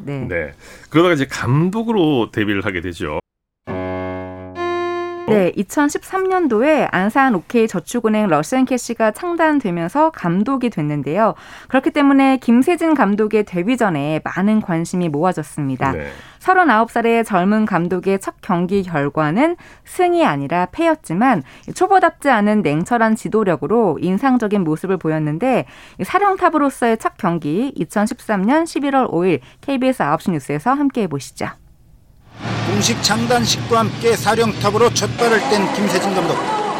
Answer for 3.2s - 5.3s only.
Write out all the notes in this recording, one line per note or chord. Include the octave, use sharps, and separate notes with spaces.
F#2
F4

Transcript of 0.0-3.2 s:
네. 네. 그러다가 이제 감독으로 데뷔를 하게 되죠.